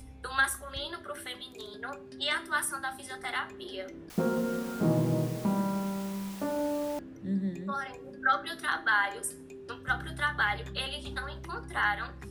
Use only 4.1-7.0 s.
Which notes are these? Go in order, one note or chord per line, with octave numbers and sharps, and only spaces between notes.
F#3 A#3 C4
B2 D#3 E3 F#3 G#3
G3
D4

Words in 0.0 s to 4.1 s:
do masculino para o feminino e a atuação da fisioterapia.